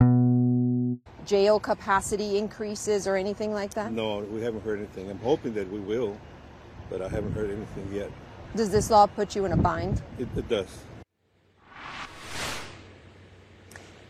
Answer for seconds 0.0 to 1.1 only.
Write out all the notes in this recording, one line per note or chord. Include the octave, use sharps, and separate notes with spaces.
B2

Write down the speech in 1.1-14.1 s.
jail capacity increases or anything like that? No, we haven't heard anything. I'm hoping that we will, but I haven't heard anything yet. Does this law put you in a bind? It, it does.